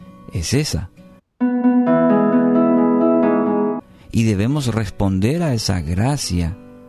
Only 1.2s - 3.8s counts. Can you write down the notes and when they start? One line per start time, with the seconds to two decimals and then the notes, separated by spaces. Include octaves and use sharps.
1.40 B3
1.64 B3
1.86 E3
2.09 G#3
2.32 B3
2.55 E4
2.77 G#3
3.01 E4
3.23 G#2
3.46 G#2